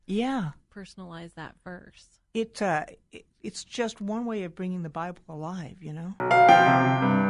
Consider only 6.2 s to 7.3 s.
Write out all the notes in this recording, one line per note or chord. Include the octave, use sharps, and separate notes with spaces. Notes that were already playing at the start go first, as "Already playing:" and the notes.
Already playing: B1
B2 F5
F3 G5
C3
C3
G2